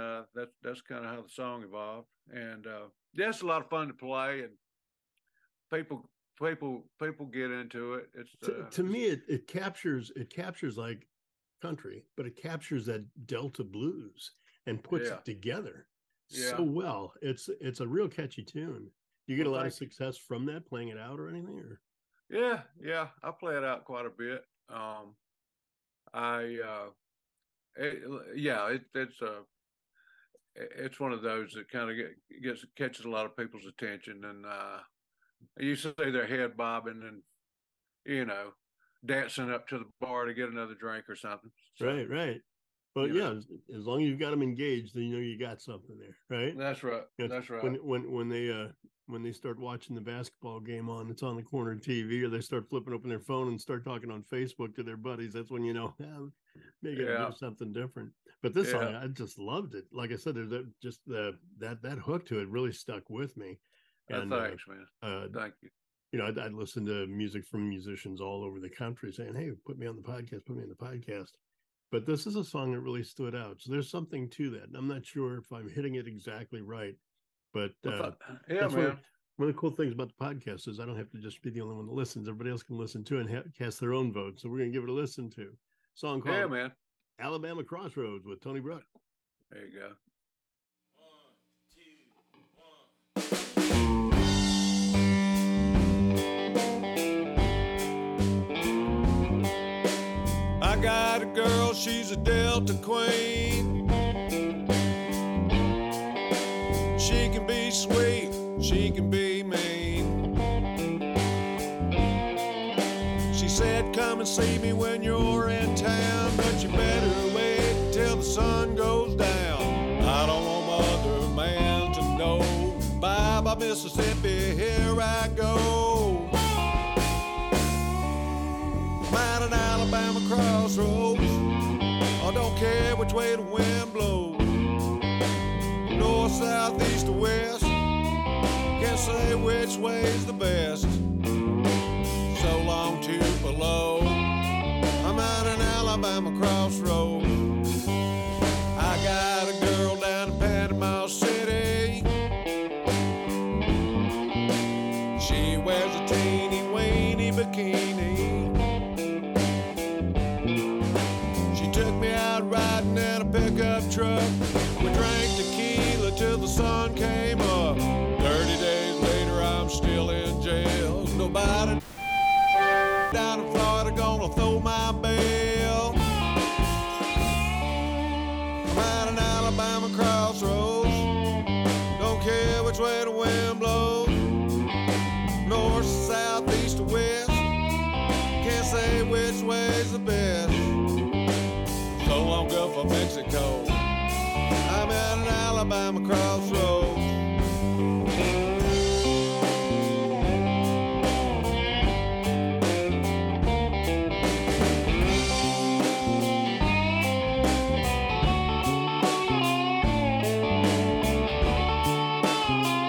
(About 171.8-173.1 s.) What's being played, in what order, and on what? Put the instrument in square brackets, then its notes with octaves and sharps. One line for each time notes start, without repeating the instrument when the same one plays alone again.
[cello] G5
[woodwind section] G4 C5 D5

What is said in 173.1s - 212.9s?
down in Florida gonna throw my bail. I'm at an Alabama crossroads. Don't care which way the wind blows. North, south, east, or west. Can't say which way's the best. So long Gulf of Mexico. I'm at an Alabama crossroads.